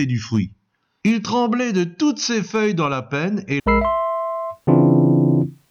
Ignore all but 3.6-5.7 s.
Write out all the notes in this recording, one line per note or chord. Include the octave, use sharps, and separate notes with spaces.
A#1 G#3 A#4 B5 E6 C7
E5 C6
C#3 E3 C4 D4 E4 F4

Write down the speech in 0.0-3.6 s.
du fruit. Il tremblait de toutes ses feuilles dans la peine et